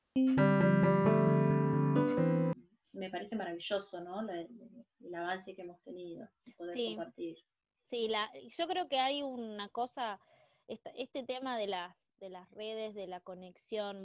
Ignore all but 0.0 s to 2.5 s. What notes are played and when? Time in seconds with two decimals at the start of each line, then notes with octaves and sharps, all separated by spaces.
0.16 C4
0.37 D3 G3
0.60 F3 G3
0.83 F3 G3
1.05 D3 A3
1.27 D3
1.50 D3
1.73 D3
1.95 B3 D4
2.17 E3 C4